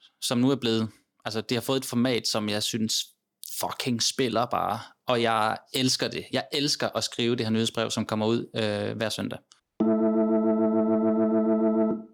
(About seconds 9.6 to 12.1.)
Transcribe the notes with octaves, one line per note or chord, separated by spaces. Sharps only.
A3 E4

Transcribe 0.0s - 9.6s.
som nu er blevet, altså det har fået et format, som jeg synes fucking spiller bare, og jeg elsker det. Jeg elsker at skrive det her nyhedsbrev, som kommer ud øh, hver søndag.